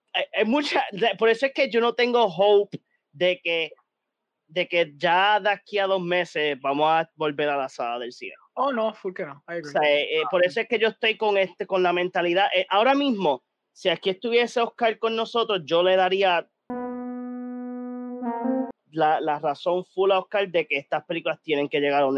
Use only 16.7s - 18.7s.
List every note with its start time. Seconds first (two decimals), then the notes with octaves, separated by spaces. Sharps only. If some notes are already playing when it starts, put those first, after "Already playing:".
Already playing: B3
18.21 B3
18.25 A#3
18.44 C4